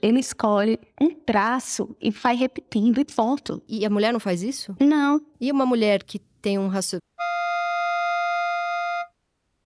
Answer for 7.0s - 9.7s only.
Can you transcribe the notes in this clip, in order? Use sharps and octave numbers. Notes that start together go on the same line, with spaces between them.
F5 D#6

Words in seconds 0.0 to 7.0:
Ele escolhe um traço e vai repetindo e ponto. E a mulher não faz isso? Não, E uma mulher que tem um